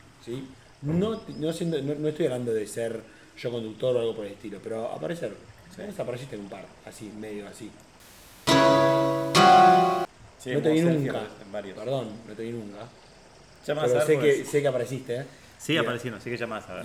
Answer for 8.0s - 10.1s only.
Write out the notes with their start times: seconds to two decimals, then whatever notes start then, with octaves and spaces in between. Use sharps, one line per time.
8.47 C#3 E4 B4 C#5
9.35 F3 G3 F#4 C#5 E5 F#5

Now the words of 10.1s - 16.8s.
Sí, no te vi nunca. Perdón, no te vi nunca. Ya vas Pero sé que, sé que apareciste, ¿eh? Y- apareciendo, así que ya a ver.